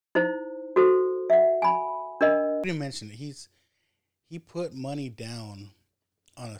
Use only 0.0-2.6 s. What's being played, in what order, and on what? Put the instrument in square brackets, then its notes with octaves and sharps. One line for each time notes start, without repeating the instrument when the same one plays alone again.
[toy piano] D#4 E4 C5
F#4 A4 C5
E5 F#5
G#5 B5
D4 A#4 D#5